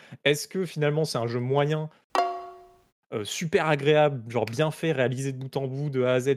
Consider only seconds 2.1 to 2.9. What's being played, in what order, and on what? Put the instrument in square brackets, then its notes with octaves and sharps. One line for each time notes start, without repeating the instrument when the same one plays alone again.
[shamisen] F#4 F5